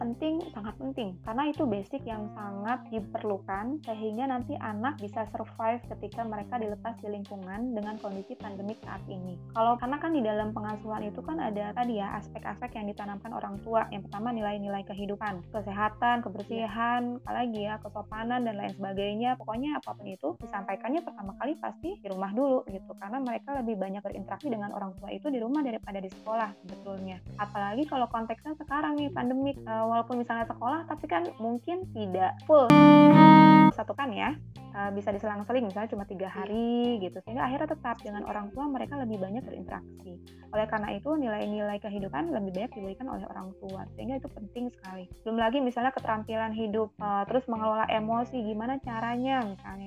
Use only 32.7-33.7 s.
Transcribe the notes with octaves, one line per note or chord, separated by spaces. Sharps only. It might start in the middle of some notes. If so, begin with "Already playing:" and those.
Already playing: D#3 G3 C4 D4
D#3 G3 C4 D#4